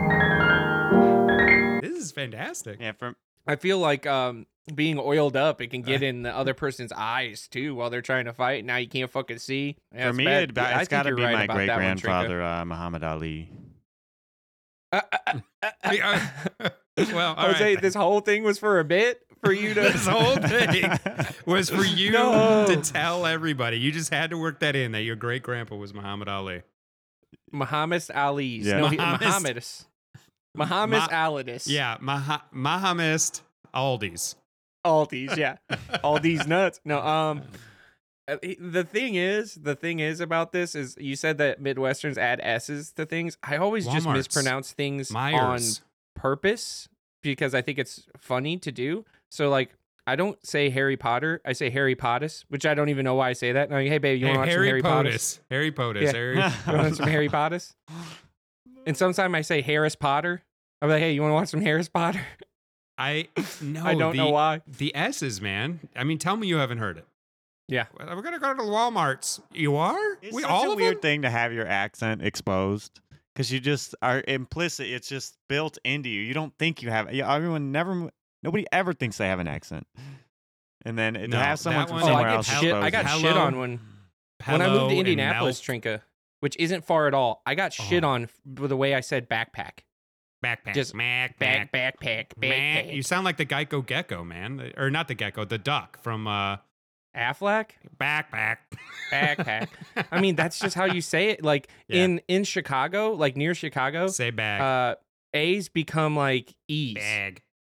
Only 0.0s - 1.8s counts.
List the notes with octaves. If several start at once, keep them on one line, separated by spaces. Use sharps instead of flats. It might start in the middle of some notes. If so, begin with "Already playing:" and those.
Already playing: F2 D#3 G#3 C7
A#6
G#6
G6
F6
G6
A#2 G3 A#3
G#6
A#6
C7